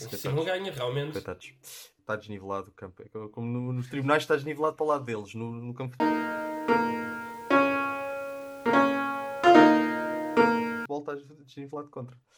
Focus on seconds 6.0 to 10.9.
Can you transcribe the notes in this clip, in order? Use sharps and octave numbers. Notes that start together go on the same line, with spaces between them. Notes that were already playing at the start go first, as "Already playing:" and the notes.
Already playing: A#3 D#4
A#3
C#4
A#3
C#4
F4
A#3 D#4
A#3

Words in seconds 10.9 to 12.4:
futebol está desnivelado contra.